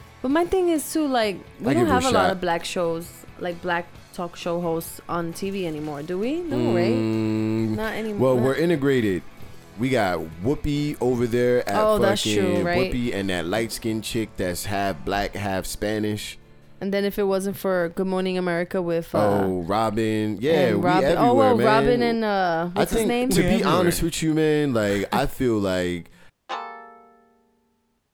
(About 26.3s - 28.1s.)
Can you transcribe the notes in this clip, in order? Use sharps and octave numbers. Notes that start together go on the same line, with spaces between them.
G3 G#3 A#3 A4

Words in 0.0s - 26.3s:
But my thing is too like we I don't give her a have a lot of black shows like black talk show hosts on TV anymore, do we? No, right? Mm, Not anymore. Well, we're integrated. We got Whoopi over there at Oh, fucking that's true, right? Whoopi and that light skinned chick that's half black, half Spanish. and then if it wasn't for Good Morning America with uh, oh, Robin. Yeah, and we Robin, everywhere, oh well, man. Robin and uh, I what's think his name? to We be everywhere. honest with you, man, like I feel like